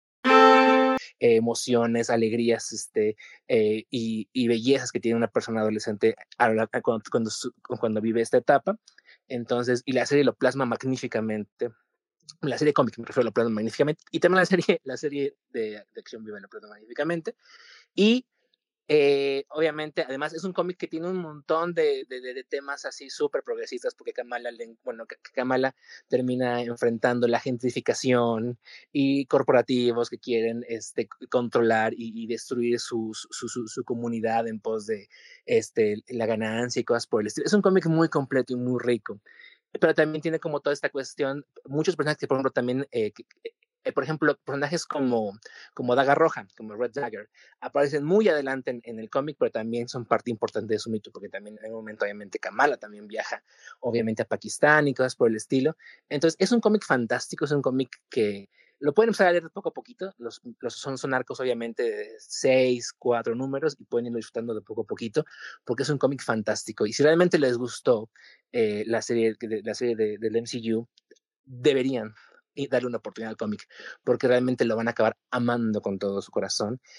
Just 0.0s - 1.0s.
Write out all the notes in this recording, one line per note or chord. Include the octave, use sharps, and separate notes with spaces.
C4 A4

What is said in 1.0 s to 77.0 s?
emociones, alegrías este, eh, y, y, bellezas que tiene una persona adolescente cuando, cuando vive esta etapa. Entonces, y la serie lo plasma magníficamente la serie cómic me refiero lo magníficamente y también la serie, la serie de, de acción viva lo magníficamente y eh, obviamente además es un cómic que tiene un montón de, de, temas así súper progresistas porque Kamala, bueno, Kamala termina enfrentando la gentrificación y corporativos que quieren este, controlar y, destruir su, su, su, su, comunidad en pos de este, la ganancia y cosas por el estilo. Es un cómic muy completo y muy rico pero también tiene como toda esta cuestión, muchos personajes que por ejemplo también, eh, eh, por ejemplo, personajes como, como Daga Roja, como Red Dagger, aparecen muy adelante en, el cómic, pero también son parte importante de su mito, porque también en un momento obviamente Kamala también viaja, obviamente a Pakistán y cosas por el estilo. Entonces es un cómic fantástico, es un cómic que lo pueden empezar a leer poco a poquito. Los, los son, son arcos, obviamente, de seis, cuatro números y pueden irlo disfrutando de poco a poquito porque es un cómic fantástico. Y si realmente les gustó eh, la serie, la serie de, del MCU, deberían darle una oportunidad al cómic, porque realmente lo van a acabar amando con todo su corazón.